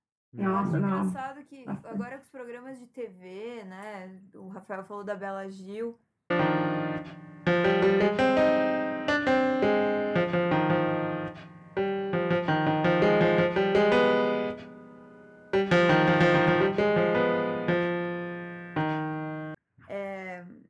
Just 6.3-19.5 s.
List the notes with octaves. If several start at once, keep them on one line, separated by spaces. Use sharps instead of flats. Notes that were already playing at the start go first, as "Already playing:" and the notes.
Already playing: F3 D4
D#3
F3
G3
G3
G#3
C4
D#4
D4
C4
G#3
F3
F3
D#3
F3
G3
F3
F3
D#3
D#3
F3
G#3
F3
F3
G3
G#3
B3
G3
F3
D#3
F3
F3
D#3
F3
G3
G#3
F3
B3
F3
D#3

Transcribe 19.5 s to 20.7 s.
É,